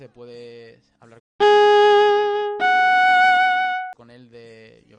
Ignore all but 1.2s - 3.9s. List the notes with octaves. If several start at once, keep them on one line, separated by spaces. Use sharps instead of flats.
G#4
F#5